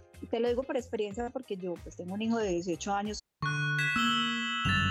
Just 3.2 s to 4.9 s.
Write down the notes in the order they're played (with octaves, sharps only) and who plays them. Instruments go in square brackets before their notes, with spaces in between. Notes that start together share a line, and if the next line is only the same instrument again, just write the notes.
[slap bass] D3 [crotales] C#6 F#6
[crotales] G#6 B6 E7
[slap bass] A#3 [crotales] E6 G#6 G7
[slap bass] G1 F#2 G3 [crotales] A6 F7